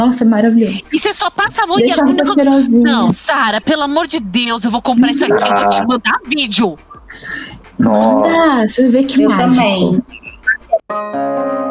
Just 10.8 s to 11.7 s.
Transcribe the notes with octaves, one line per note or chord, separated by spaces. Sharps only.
G#3 D#5
C#3
C4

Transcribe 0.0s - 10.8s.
nossa, é maravilhoso. E você só passa a mão e a Não, Sara, pelo amor de Deus, eu vou comprar isso aqui, eu vou te mandar vídeo. Nossa, você vê que eu mágico. também.